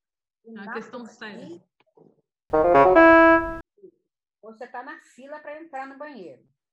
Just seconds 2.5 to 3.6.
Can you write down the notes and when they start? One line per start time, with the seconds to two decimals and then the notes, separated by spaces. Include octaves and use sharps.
2.53 D#3
2.64 F3
2.74 C#3
2.85 F#3
2.95 E4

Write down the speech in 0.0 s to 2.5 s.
É uma questão séria.